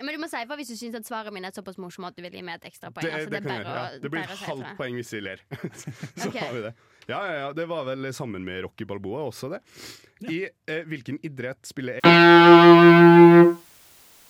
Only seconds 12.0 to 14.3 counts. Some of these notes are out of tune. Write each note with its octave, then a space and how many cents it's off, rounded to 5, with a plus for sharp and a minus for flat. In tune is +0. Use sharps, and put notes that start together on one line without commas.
F3 -40